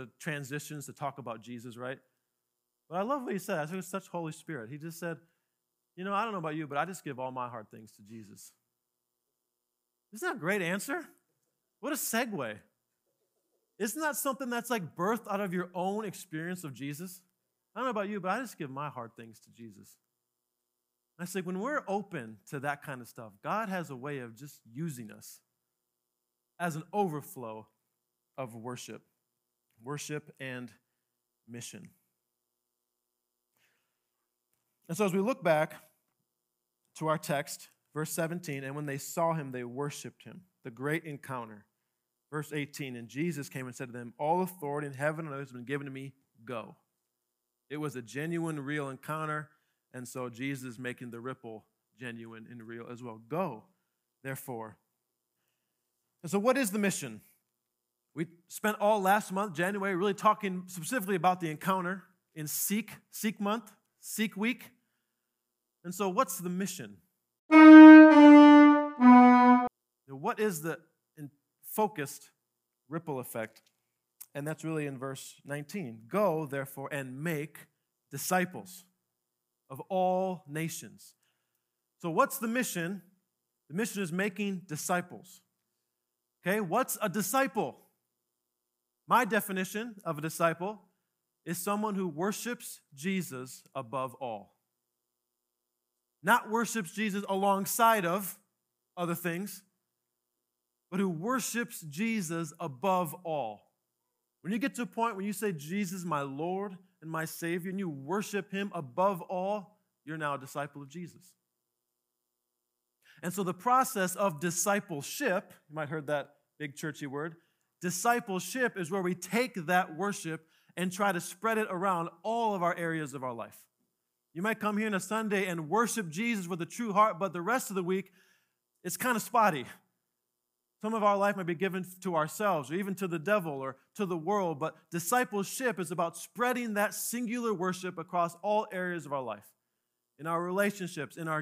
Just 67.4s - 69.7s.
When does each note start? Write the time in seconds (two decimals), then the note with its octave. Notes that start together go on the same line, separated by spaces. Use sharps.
67.52 D#4
68.10 D4
69.00 B3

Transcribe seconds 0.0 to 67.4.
of transitions to talk about Jesus, right? But I love what he said. I think it's such Holy Spirit. He just said, You know, I don't know about you, but I just give all my hard things to Jesus. Isn't that a great answer? What a segue. Isn't that something that's like birthed out of your own experience of Jesus? I don't know about you, but I just give my hard things to Jesus. I say, when we're open to that kind of stuff, God has a way of just using us as an overflow of worship, worship and mission. And so as we look back to our text, verse 17, and when they saw him, they worshiped him, the great encounter. Verse 18, and Jesus came and said to them, All authority in heaven and earth has been given to me, go. It was a genuine, real encounter. And so Jesus is making the ripple genuine and real as well. Go, therefore. And so, what is the mission? We spent all last month, January, really talking specifically about the encounter in Seek, Seek Month, Seek Week. And so, what's the mission?